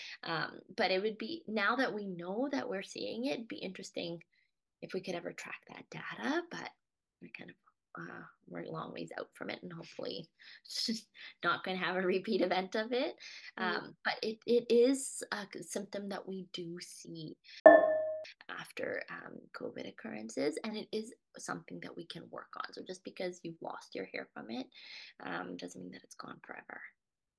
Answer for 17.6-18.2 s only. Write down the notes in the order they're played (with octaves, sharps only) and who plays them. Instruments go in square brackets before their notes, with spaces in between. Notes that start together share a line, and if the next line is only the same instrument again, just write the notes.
[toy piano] D#5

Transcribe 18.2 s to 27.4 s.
after um, COVID occurrences, and it is something that we can work on. So just because you've lost your hair from it um, doesn't mean that it's gone forever.